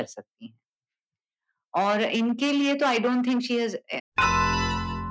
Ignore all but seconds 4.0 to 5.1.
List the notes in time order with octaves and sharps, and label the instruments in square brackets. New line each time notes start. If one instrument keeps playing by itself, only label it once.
[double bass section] F1 [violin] A5 B5 [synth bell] C6 [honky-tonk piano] E6 F#6 D#7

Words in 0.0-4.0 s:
सकती हैं। और इनके लिए तो I don't think she has